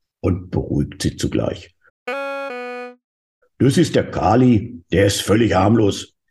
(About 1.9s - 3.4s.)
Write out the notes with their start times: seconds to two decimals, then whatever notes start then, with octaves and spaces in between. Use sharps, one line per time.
2.08 B3
2.13 C#4
2.50 B3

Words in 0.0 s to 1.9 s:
und beruhigt sie zugleich.